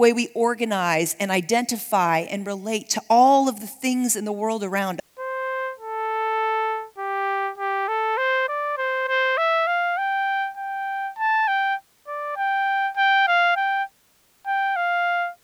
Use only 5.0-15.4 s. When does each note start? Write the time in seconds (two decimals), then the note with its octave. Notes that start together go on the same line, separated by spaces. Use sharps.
5.19 C5
5.79 A4
6.99 G4
7.58 G4
7.88 A4
8.18 C5
8.48 D5
8.78 C5
9.08 C5
9.37 E5
9.67 F5
9.98 G5
10.58 G5
11.18 A5
11.48 G5
12.08 D5
12.37 G5
12.97 G5
13.27 F5
13.56 G5
14.47 G5
14.76 F5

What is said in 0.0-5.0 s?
way we organize and identify and relate to all of the things in the world around